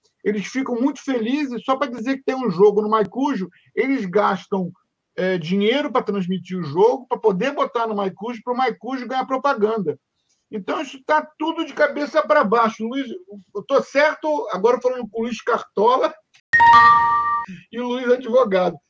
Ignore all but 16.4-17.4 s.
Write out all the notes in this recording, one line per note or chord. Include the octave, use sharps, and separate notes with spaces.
A#6
A#5
A#6
D6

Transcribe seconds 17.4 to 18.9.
e o Luiz Advogado.